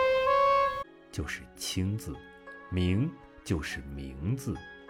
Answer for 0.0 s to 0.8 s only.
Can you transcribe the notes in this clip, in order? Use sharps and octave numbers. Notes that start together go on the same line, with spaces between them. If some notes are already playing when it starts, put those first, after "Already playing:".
Already playing: C5
C#5